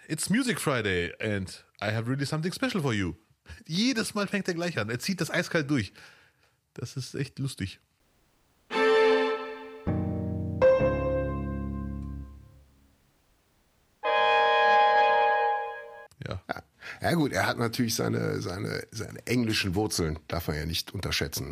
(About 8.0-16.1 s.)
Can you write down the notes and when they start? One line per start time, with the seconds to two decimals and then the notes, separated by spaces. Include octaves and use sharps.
8.71 C4 A4 D5 A5
9.87 F#2 A#2 D#3
10.62 C5
10.80 C#2 G#2 C#3
14.05 A#4 C5 D5 D#5 G#5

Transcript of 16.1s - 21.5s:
Ja. ja. ja gut, er hat natürlich seine, seine, seine englischen Wurzeln, darf man ja nicht unterschätzen.